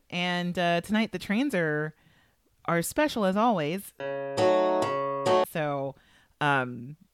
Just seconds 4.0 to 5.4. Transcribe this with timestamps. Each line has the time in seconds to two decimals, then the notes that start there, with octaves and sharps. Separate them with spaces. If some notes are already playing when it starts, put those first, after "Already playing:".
Already playing: C#3
4.37 F#3 A3 D#4 F#4
4.82 C#3
5.26 F#3 A3 D#4 F#4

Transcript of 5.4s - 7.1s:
So, um,